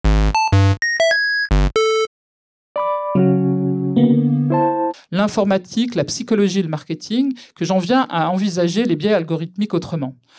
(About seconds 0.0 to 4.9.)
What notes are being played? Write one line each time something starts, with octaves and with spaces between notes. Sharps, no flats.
G#1
A5
G2
A#6
E5
G#6
G1
A4
D5 B5 D6
C#3 F#3 C#4 F#4
D3 A#3 B3
E4 C5 A5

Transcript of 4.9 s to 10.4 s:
l'informatique, la psychologie et le marketing, que j'en viens à envisager les biais algorithmiques autrement.